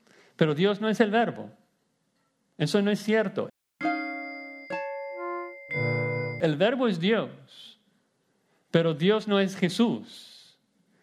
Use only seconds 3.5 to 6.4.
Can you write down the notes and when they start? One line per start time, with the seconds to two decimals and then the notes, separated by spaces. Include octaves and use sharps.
3.81 C#4 D#4 F5 C7
4.70 C#5 A5
5.12 F4
5.71 A#2 D3 B4 C7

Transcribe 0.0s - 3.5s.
pero Dios no es el verbo. Eso no es cierto.